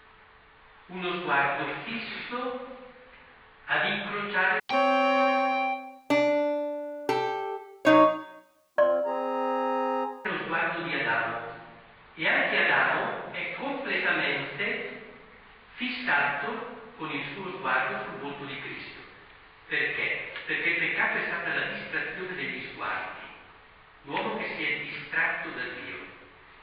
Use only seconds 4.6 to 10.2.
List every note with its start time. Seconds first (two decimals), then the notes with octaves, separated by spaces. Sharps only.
4.71 C4 C#5 G5
6.10 D4
7.09 G4 A4
7.85 F#3 D#4 C#5
8.78 C4 F4 D5 C6
9.05 C4 G#4 A#5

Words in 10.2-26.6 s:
lo sguardo di Adamo. E anche Adamo è completamente fissato con il suo sguardo sul volto di Cristo. Perché? Perché il peccato è stata la distrazione degli sguardi, l'uomo che si è distratto da Dio.